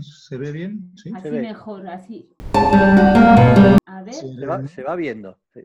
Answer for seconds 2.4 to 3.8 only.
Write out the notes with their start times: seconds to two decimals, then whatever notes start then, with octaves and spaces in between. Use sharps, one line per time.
2.54 A5
2.73 G3
2.97 F#4
3.15 A#3
3.37 B2
3.56 G3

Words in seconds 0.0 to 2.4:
¿Se ve bien? ¿Sí? Así mejor, así.